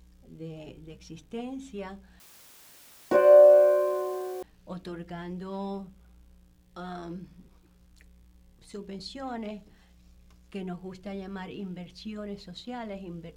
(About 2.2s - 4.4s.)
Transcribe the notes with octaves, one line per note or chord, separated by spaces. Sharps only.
F#4 C5 D5 F#5